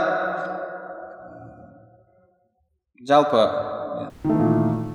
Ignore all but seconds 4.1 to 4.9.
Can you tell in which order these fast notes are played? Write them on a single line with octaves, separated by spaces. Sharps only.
D#3 A3 E3 A#2